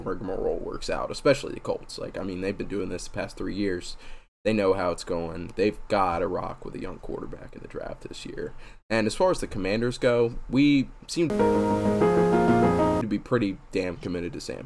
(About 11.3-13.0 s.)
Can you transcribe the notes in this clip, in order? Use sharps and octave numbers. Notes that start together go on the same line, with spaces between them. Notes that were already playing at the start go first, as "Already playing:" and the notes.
Already playing: G#3
G#2 A#4
G#2
G#2
G#3
F3 G#4
F3 G#4
A#3 F4
A#2 F4
F2 G#4
D#4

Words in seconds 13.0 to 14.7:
to be pretty damn committed to Sam